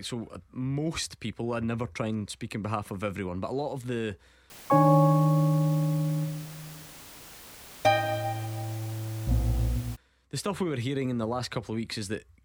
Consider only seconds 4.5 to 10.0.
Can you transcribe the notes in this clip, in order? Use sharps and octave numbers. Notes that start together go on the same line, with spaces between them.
D#3 D4 C#5 G#5 C#6
A2 D#5 G5
A#1 B3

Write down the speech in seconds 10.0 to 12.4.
the stuff we were hearing in the last couple of weeks is that